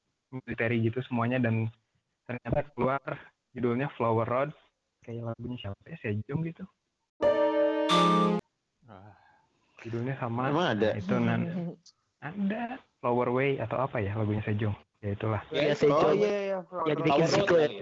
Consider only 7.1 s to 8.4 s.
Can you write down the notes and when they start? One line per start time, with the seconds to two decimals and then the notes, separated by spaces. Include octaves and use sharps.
7.23 D#4 A4 D5
7.90 F3 G#3 D6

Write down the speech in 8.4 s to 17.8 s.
Ah, judulnya sama. Emang ada? Nah, itu nan ada. Flower Way atau apa ya lagunya Sejong ya itulah. Ya, Ya, saya Oh coba. iya iya. Yang dibikin Ziko ya.